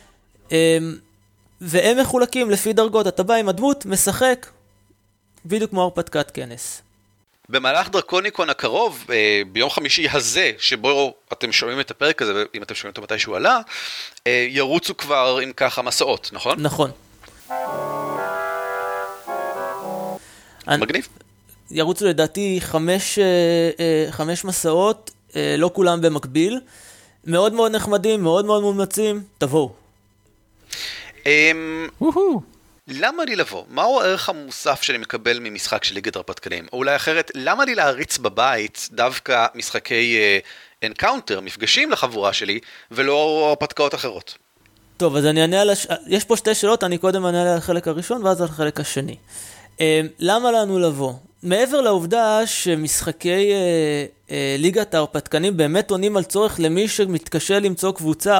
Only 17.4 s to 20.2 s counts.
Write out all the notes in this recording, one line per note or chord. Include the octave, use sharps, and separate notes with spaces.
C4 C5 E5 F#5 G5 A5
D2 A2 F#3 G#3 D4 C#6
G4 B4 D5 E5 F5 G#5
F#3 G#3 C4 F4 G#5 C#6
C3 G4 B4 C#5 G5 E6
E3 F#3 G3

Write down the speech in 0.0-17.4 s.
אמ, והם מחולקים לפי דרגות. אתה בא עם הדמות, משחק, בדיוק כמו הרפתקת כנס. במהלך דרקוניקון הקרוב, אה, ביום חמישי הזה, שבו אתם שומעים את הפרק הזה, אם אתם שומעים אותו מתי שהוא עלה, אה, ירוצו כבר עם ככה מסעות, נכון? נכון.